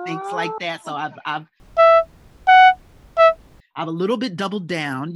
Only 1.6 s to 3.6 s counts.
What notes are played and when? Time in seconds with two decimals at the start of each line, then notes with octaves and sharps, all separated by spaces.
1.78 E5
2.48 F#5
3.18 E5